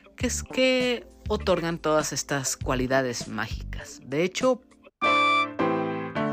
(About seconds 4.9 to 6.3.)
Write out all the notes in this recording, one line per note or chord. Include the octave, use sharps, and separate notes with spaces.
A2 A3 D4 C5 E5 D6
A2 E3 C4 G4 C5
D3 A3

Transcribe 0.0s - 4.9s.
que es que otorgan todas estas cualidades mágicas. De hecho,